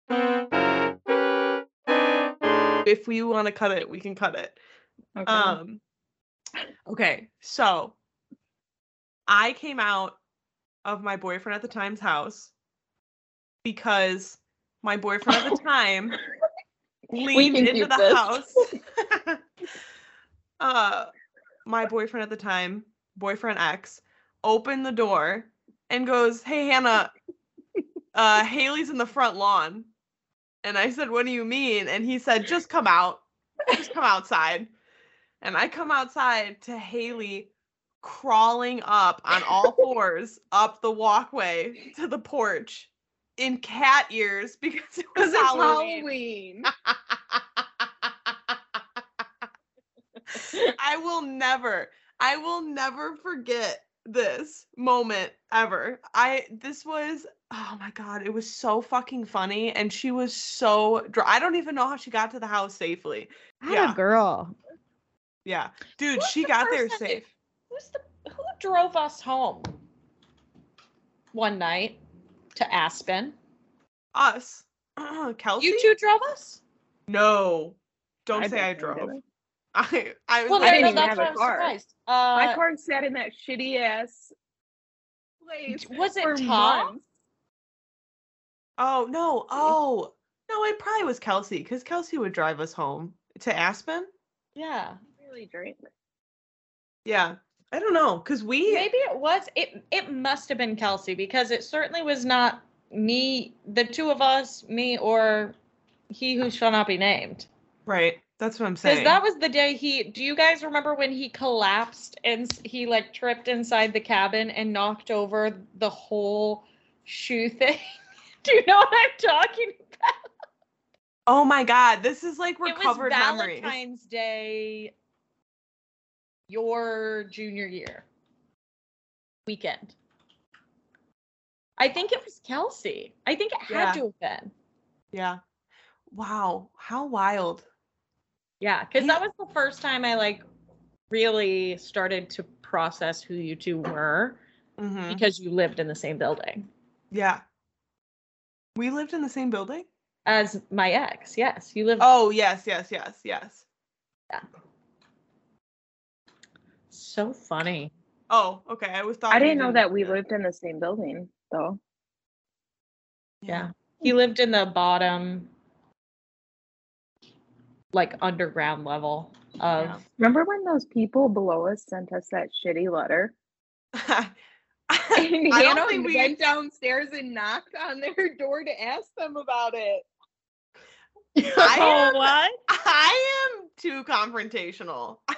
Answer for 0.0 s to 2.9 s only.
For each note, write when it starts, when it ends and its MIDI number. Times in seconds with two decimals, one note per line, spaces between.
0.10 0.40 59
0.10 0.40 60
0.52 0.87 42
0.52 0.87 49
0.52 0.87 53
0.52 0.87 64
0.52 0.87 70
1.08 1.57 61
1.08 1.57 67
1.08 1.57 70
1.08 1.57 71
1.87 2.28 60
1.87 2.28 62
1.87 2.28 63
1.87 2.28 71
1.87 2.28 74
1.87 2.28 80
2.43 2.83 45
2.43 2.83 62
2.43 2.83 63
2.43 2.83 68
2.43 2.83 84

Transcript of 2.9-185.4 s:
if we want to cut it, we can cut it. Okay. Um Okay, so I came out of my boyfriend at the time's house because my boyfriend at the time leaned into the this. house. uh my boyfriend at the time, boyfriend X, opened the door and goes, Hey Hannah, uh Haley's in the front lawn. And I said, What do you mean? And he said, Just come out. Just come outside. And I come outside to Haley crawling up on all fours up the walkway to the porch in cat ears because it was Halloween. Halloween. I will never, I will never forget this moment ever. I this was oh my god, it was so fucking funny and she was so dr- I don't even know how she got to the house safely. Yeah. a girl. Yeah. Dude, Who's she the got there safe. Who's the who drove us home one night to Aspen? Us. Kelsey? You two drove us? No. Don't say I drove. I I was Well, like, I no, didn't no, even that's have why a I'm car. surprised. My Uh, car sat in that shitty ass place was it for Tom? months. Oh no. Oh. No, it probably was Kelsey, because Kelsey would drive us home. To Aspen? Yeah. Really drink. Yeah. I don't know. Cause we Maybe it was. It it must have been Kelsey because it certainly was not me, the two of us, me or he who shall not be named. Right. That's what I'm saying. Because that was the day he. Do you guys remember when he collapsed and he like tripped inside the cabin and knocked over the whole shoe thing? do you know what I'm talking about? oh my god, this is like recovered it was recovered memories. Valentine's Day, your junior year weekend. I think it was Kelsey. I think it had Yeah. to have been. Yeah. Wow. How wild. Yeah, because Yeah. that was the first time I like really started to process who you two were Mhm. because you lived in the same building Yeah. We lived in the same building? as my ex. Yes, you lived. Oh, yes, yes, yes, yes. So funny. Oh, okay. I was thought I didn't know that we lived in the same building though. Yeah. He lived in the bottom, like underground level of. Yeah. Remember when those people below us sent us that shitty letter? I And I Hannah don't think we went downstairs and knocked on their door to ask them about it. I oh, am- what? I am too confrontational.